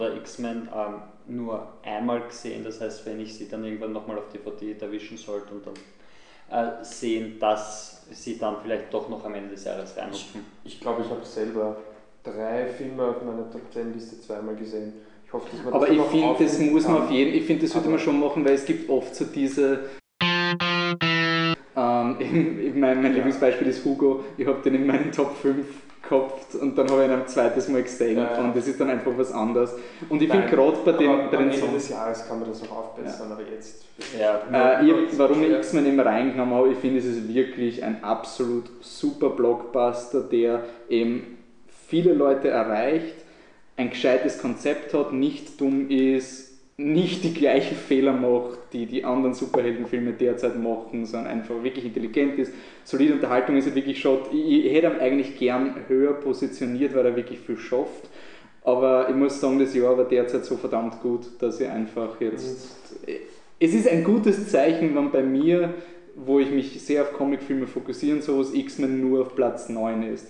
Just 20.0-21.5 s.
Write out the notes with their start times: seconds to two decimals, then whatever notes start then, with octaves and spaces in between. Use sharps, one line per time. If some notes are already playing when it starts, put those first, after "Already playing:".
20.22 F3
20.61 F3
21.02 E3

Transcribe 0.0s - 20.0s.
oder X-Men ähm, nur einmal gesehen. Das heißt, wenn ich sie dann irgendwann nochmal auf DVD erwischen sollte und dann äh, sehen, dass sie dann vielleicht doch noch am Ende des Jahres reinhupfen. Ich, ich glaube, ich habe selber drei Filme auf meiner Top 10 Liste zweimal gesehen. Ich hoffe, dass man Aber ich finde, das muss man auf jeden ich finde, das sollte man schon machen, weil es gibt oft so diese,